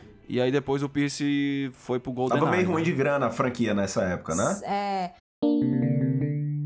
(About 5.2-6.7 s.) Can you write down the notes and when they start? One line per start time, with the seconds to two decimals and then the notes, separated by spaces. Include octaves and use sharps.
5.42 A#3 D4
5.62 C3
5.73 C3
5.82 D3
6.01 C3
6.21 D3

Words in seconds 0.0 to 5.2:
E aí depois o Pierce foi pro Golden Tava meio ruim de grana a franquia nessa época, né? É.